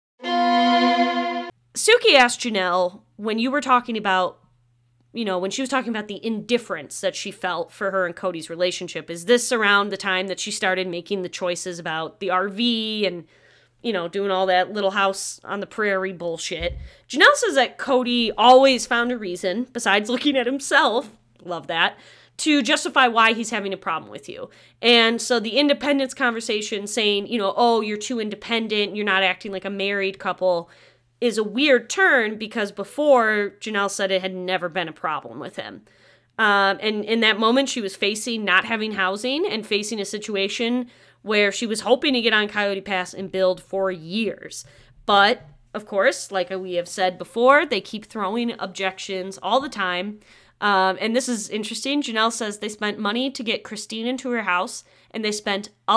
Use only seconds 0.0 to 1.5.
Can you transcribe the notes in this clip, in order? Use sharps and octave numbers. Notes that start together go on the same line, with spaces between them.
B3 F4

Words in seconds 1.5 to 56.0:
Suki asked Janelle when you were talking about you know, when she was talking about the indifference that she felt for her and Kody's relationship, is this around the time that she started making the choices about the RV and, you know, doing all that little house on the prairie bullshit? Janelle says that Kody always found a reason, besides looking at himself, love that, to justify why he's having a problem with you. And so the independence conversation saying, you know, oh, you're too independent, you're not acting like a married couple is a weird turn because before Janelle said it had never been a problem with him. Um, and in that moment, she was facing not having housing and facing a situation where she was hoping to get on Coyote Pass and build for years. But of course, like we have said before, they keep throwing objections all the time. Um, and this is interesting. Janelle says they spent money to get Christine into her house, and they spent a